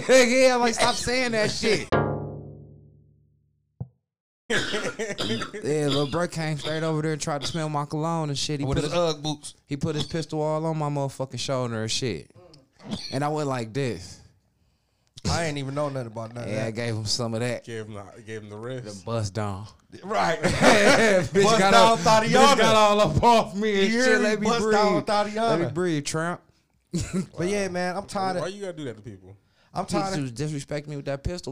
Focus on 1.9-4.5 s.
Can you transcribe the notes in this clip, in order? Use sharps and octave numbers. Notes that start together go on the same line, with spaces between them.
D2 G#2 C#3 A#3